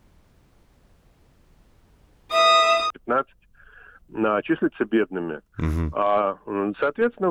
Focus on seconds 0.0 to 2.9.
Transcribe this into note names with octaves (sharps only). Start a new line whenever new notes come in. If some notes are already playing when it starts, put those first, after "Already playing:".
E5 D#6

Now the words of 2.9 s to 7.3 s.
15, а, числятся бедными. А, м, соответственно,